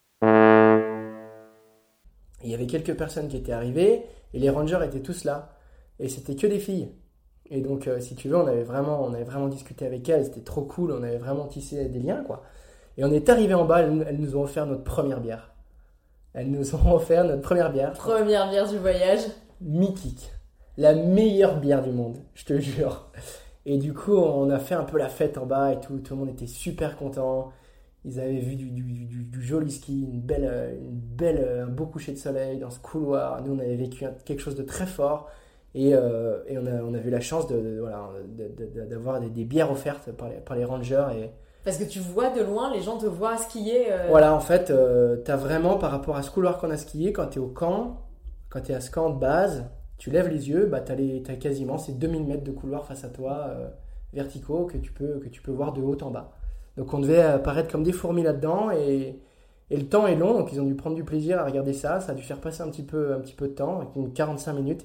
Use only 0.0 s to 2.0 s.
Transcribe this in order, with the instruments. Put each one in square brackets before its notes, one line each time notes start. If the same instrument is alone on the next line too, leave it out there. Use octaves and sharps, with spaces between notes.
[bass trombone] A2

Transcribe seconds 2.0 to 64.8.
il y avait quelques personnes qui étaient arrivées, et les rangers étaient tous là. Et c'était que des filles. Et donc, euh, si tu veux, on avait vraiment, on avait vraiment discuté avec elles, c'était trop cool, on avait vraiment tissé des liens, quoi. Et on est arrivé en bas, elles, nous ont offert notre première bière. Elles nous ont offert notre première bière. Première bière du voyage. Mythique. La meilleure bière du monde, je te jure. Et du coup, on a fait un peu la fête en bas et tout. Tout le monde était super content. Ils avaient vu du, du, du, joli ski, une belle, une belle, un beau coucher de soleil dans ce couloir. Nous, on avait vécu quelque chose de très fort. Et, euh, et on, a, on a eu la chance de, voilà, d'avoir des, des, bières offertes par les, par les rangers. Et... Parce que tu vois de loin, les gens te voient skier. Euh... Voilà, en fait, euh, tu as vraiment, par rapport à ce couloir qu'on a skié, quand tu es au camp, quand tu es à ce camp de base, tu lèves les yeux, bah, tu as, quasiment ces 2000 mètres de couloir face à toi, euh, verticaux, que tu, peux, que tu peux voir de haut en bas. Donc on devait apparaître comme des fourmis là-dedans et, et, le temps est long, donc ils ont dû prendre du plaisir à regarder ça. Ça a dû faire passer un petit peu, un petit peu de temps, 45 minutes,